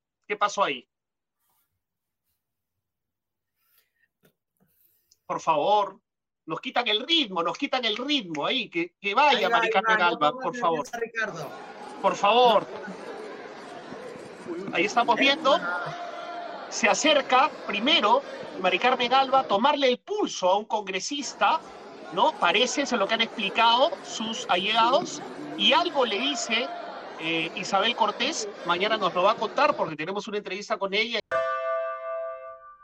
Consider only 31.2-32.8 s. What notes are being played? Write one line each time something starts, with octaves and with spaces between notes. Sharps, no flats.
C5 E5 D6 F#6 G6 A6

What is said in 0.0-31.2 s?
¿Qué pasó ahí? Por favor nos quitan el ritmo, nos quitan el ritmo ahí, que, vaya Mari Carmen Alba, por favor. Por favor. Ahí estamos viendo. Se acerca primero Mari Carmen Alba a tomarle el pulso a un congresista, ¿no? Parece, eso es lo que han explicado sus allegados, y algo le dice eh, Isabel Cortés, mañana nos lo va a contar porque tenemos una entrevista con ella